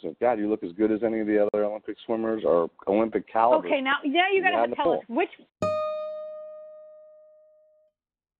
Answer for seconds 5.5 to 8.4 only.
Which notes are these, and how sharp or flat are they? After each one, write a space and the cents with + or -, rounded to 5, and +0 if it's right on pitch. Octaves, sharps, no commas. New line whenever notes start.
D#5 -20